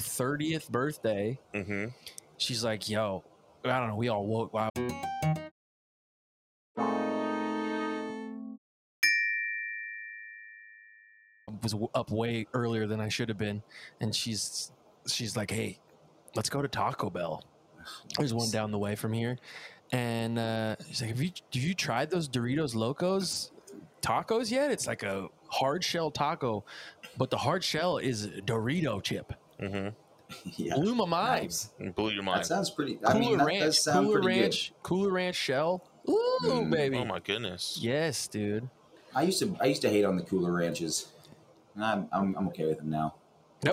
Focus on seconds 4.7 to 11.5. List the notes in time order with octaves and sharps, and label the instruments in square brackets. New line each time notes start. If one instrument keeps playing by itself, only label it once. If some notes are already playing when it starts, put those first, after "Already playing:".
[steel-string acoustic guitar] B2
C#4
G5
D#3
D#4
[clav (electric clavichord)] A#2 G#3 [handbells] A3 C4 C#6 [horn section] D#4 [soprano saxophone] A4
[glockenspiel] A6 A#6 D7